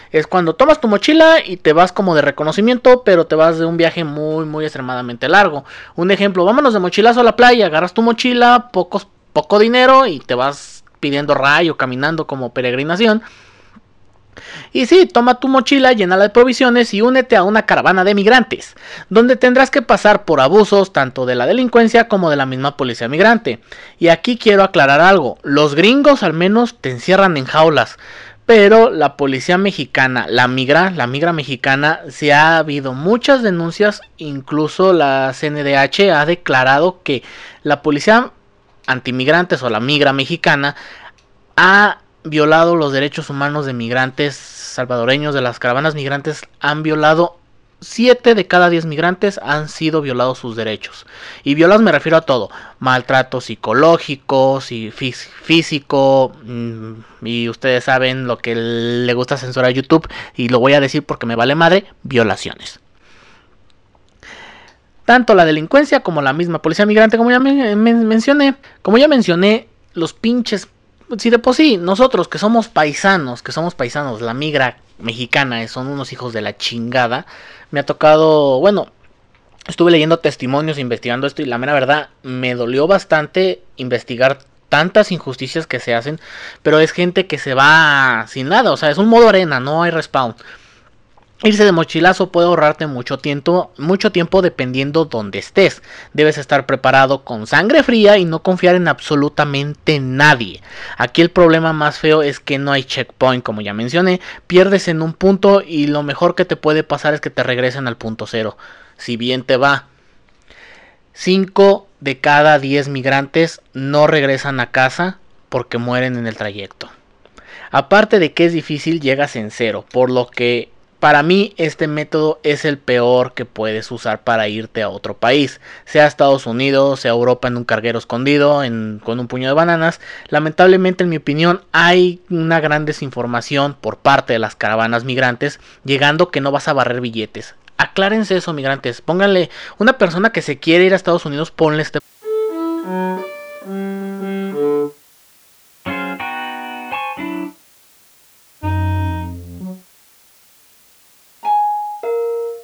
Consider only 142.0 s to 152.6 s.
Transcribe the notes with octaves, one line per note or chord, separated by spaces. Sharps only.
A4
E4
F#3
D5
G3
G3
D3
F#3 C#4 F4 G#4 C5
B3 D#4 F#4 G5
C5 G#5 A5 C#6
F#3 D4 E4
F#2 D#4
F2
F#3
G#5 A#5
A#4 F5